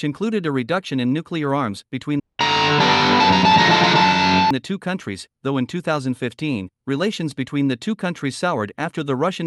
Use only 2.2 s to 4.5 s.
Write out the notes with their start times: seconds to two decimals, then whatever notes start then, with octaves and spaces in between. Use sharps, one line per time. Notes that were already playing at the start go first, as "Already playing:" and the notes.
2.41 D3 A#5
2.80 G3 B3 D4 A5
3.19 F#2 A5
3.32 A#5
3.45 A5
3.58 D3 F3 G#3 A#5
3.71 A5
3.84 A#5
3.96 F#2 A5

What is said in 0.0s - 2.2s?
included a reduction in nuclear arms between